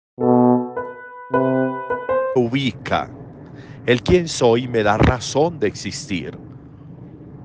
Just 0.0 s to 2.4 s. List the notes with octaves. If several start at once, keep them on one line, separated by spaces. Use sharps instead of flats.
B2 A4
B4
C3 B4
B4
C5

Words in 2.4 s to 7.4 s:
ubica, el quién soy me da razón de existir.